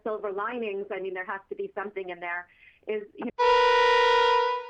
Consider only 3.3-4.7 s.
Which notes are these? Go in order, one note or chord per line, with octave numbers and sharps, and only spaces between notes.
A#4 B4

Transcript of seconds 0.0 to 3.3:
silver linings, I mean, there has to be something in there. Is you